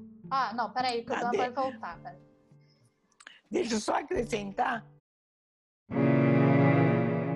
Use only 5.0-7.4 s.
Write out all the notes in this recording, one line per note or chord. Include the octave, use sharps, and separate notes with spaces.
A#2 C#3 E3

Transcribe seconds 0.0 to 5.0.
Ah, não, peraí, que o Dan vai voltar. Peraí. Deixa eu só acrescentar.